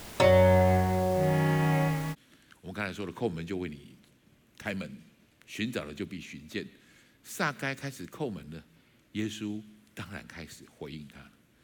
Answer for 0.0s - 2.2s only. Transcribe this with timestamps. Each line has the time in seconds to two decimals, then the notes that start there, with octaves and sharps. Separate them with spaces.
0.20 F#2 F#3
1.15 D#3 C#4